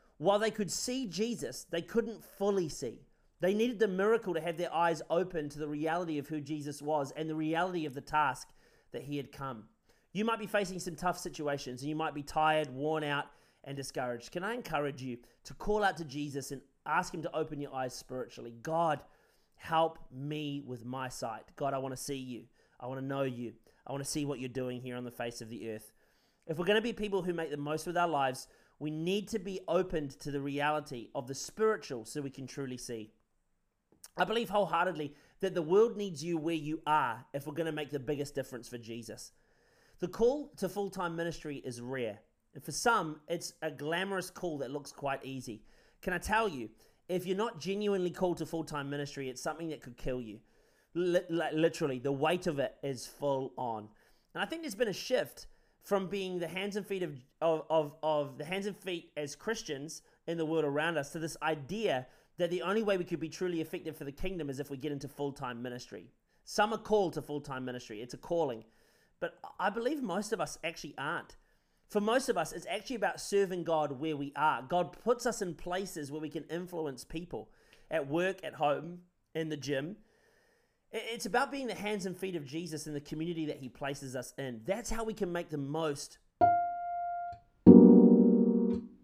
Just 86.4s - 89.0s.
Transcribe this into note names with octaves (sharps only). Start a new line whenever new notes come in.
F5
F#3 G3 A#3 B3 D4